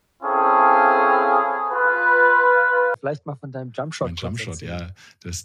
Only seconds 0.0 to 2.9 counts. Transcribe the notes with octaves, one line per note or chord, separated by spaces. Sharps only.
C4 C#4 E4 G#4 A4 F5
F4 B4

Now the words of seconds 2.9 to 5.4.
vielleicht mal von deinem Jumpshot. Mein Jumpshot, ja, das,